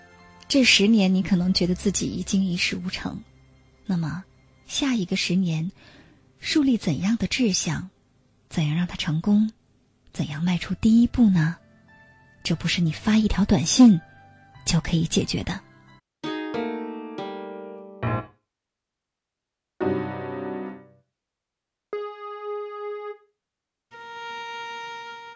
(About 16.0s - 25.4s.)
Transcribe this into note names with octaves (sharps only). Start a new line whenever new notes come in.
D#4 F#4 G#4
A3 A#3
G3
A#1 G#2
G2 C3 F#3 D#4 F#4
G#4
A#4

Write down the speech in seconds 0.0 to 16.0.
这十年你可能觉得自己已经一事无成，那么下一个十年，树立怎样的志向，怎样让它成功，怎样迈出第一步呢？这不是你发一条短信就可以解决的。